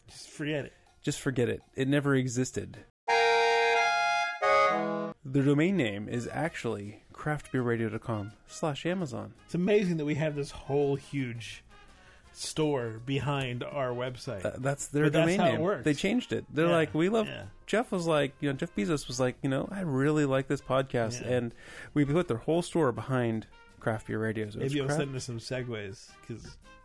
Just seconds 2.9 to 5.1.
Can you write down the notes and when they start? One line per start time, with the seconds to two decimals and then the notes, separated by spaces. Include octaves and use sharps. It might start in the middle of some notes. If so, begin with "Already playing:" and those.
3.09 A#4 F5 G5 G#5 A#5
3.75 F5 G#5
4.42 G#4 C#5 D#5 F#5
4.69 E3 G#3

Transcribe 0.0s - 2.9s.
Just forget it. Just forget it. It never existed.